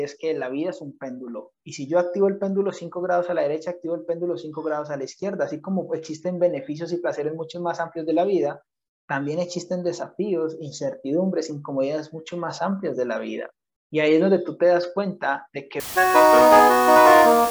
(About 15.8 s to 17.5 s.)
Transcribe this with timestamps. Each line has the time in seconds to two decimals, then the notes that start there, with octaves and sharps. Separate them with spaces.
15.96 F#4 C#5
16.14 D#4 B4
16.32 B3 A#4
16.51 B3 G#4
16.69 F#4
16.87 D#4
16.95 B4
17.05 F4 A#4
17.24 A#3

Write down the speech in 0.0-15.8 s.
es que la vida es un péndulo. Y si yo activo el péndulo 5 grados a la derecha, activo el péndulo 5 grados a la izquierda. Así como existen beneficios y placeres mucho más amplios de la vida, también existen desafíos, incertidumbres, incomodidades mucho más amplias de la vida. Y ahí es donde tú te das cuenta de que